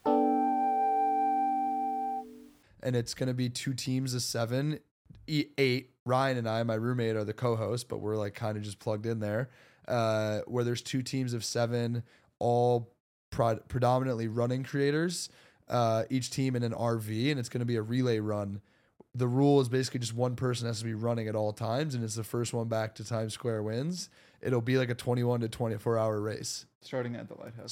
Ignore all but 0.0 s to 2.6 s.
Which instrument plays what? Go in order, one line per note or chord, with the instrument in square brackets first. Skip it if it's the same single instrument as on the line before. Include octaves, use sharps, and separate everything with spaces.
[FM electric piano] B3 D4 A4 [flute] G5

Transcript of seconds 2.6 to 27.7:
and it's going to be two teams of seven, eight. Ryan and I, my roommate, are the co-hosts, but we're like kind of just plugged in there. Uh, where there's two teams of seven, all pro- predominantly running creators, uh, each team in an RV, and it's going to be a relay run the rule is basically just one person has to be running at all times, and it's the first one back to Times Square wins. It'll be like a 21 to 24 hour race Starting at the lighthouse.